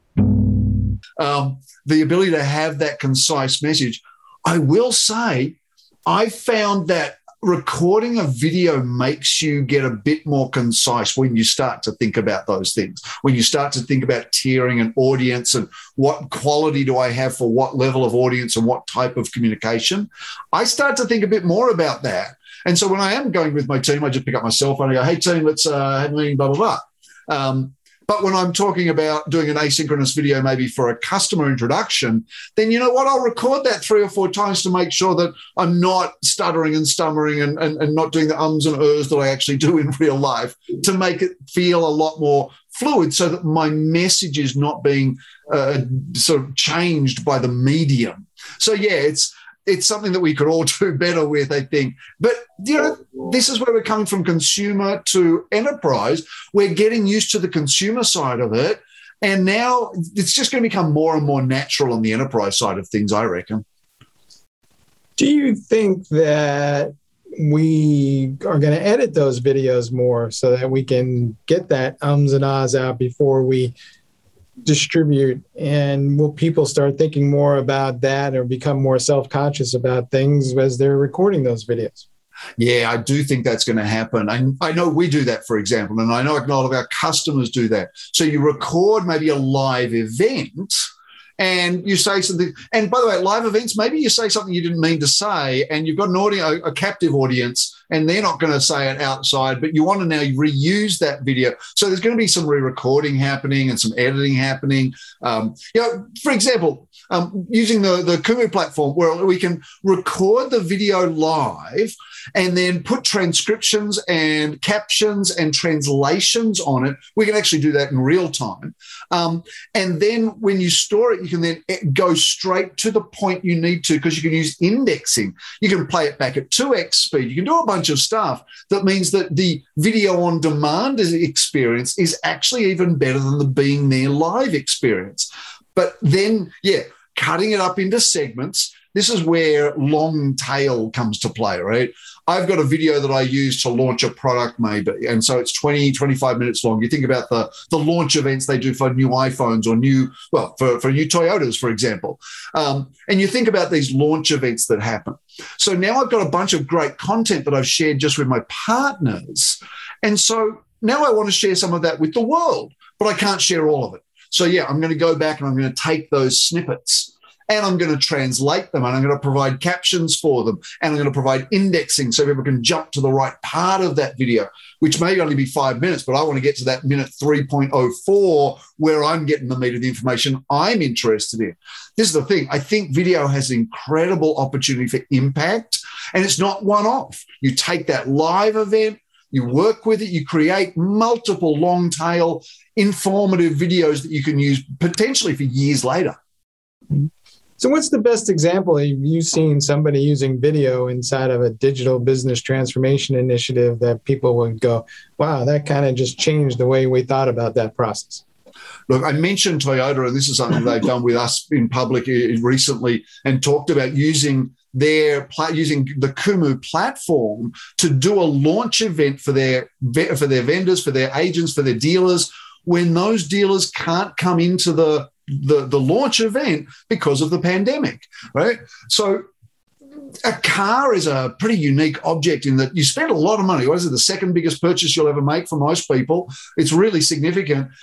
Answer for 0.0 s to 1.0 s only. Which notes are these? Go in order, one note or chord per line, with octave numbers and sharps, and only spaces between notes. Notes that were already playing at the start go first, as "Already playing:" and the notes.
B1 G2 G#3 B3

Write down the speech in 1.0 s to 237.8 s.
Um, the ability to have that concise message. I will say, I found that recording a video makes you get a bit more concise when you start to think about those things. When you start to think about tiering an audience and what quality do I have for what level of audience and what type of communication, I start to think a bit more about that. And so when I am going with my team, I just pick up my cell phone and go, hey, team, let's uh, have a meeting, blah, blah, blah. Um, but when I'm talking about doing an asynchronous video, maybe for a customer introduction, then you know what? I'll record that three or four times to make sure that I'm not stuttering and stammering and, and, and not doing the ums and ers that I actually do in real life to make it feel a lot more fluid so that my message is not being uh, sort of changed by the medium. So, yeah, it's it's something that we could all do better with, I think. But you know, this is where we're coming from consumer to enterprise. We're getting used to the consumer side of it. And now it's just going to become more and more natural on the enterprise side of things, I reckon. Do you think that we are going to edit those videos more so that we can get that ums and ahs out before we distribute and will people start thinking more about that or become more self-conscious about things as they're recording those videos yeah i do think that's going to happen I, I know we do that for example and i know a lot of our customers do that so you record maybe a live event and you say something. And by the way, live events, maybe you say something you didn't mean to say, and you've got an audience, a captive audience, and they're not going to say it outside, but you want to now reuse that video. So there's going to be some re-recording happening and some editing happening. Um, you know, for example, um, using the, the Qumu platform where we can record the video live and then put transcriptions and captions and translations on it. We can actually do that in real time. Um, and then when you store it, you can then eh, go straight to the point you need to because you can use indexing. You can play it back at 2x speed. You can do a bunch of stuff that means that the video on demand experience is actually even better than the being there live experience. But then, yeah, cutting it up into segments. This is where long tail comes to play, right? I've got a video that I use to launch a product, maybe. And so it's 20, 25 minutes long. You think about the, the launch events they do for new iPhones or new, well, for, for new Toyotas, for example. Um, and you think about these launch events that happen. So now I've got a bunch of great content that I've shared just with my partners. And so now I want to share some of that with the world, but I can't share all of it. So, yeah, I'm going to go back and I'm going to take those snippets and I'm going to translate them and I'm going to provide captions for them and I'm going to provide indexing so people can jump to the right part of that video, which may only be five minutes, but I want to get to that minute 3.04 where I'm getting the meat of the information I'm interested in. This is the thing. I think video has incredible opportunity for impact. And it's not one off. You take that live event, you work with it, you create multiple long tail, informative videos that you can use potentially for years later. So, what's the best example you've seen somebody using video inside of a digital business transformation initiative that people would go, wow, that kind of just changed the way we thought about that process? Look, I mentioned Toyota, and this is something they've done with us in public uh, recently, and talked about using their using the Qumu platform to do a launch event for their for their vendors, for their agents, for their dealers. When those dealers can't come into the the, the launch event because of the pandemic, right? So a car is a pretty unique object in that you spend a lot of money. What is it? The second biggest purchase you'll ever make for most people. It's really significant.